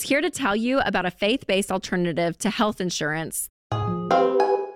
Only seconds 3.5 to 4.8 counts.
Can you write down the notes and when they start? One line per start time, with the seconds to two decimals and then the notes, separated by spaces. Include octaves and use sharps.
3.72 A2 G#4
3.88 F3
4.11 C4 G4 B4 F5
4.40 G#5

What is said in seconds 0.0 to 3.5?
here to tell you about a faith based alternative to health insurance